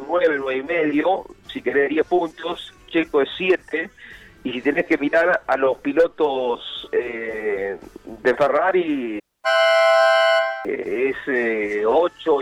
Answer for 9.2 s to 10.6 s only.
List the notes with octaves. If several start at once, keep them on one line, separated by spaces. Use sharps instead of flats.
E5 G5 C6 F#6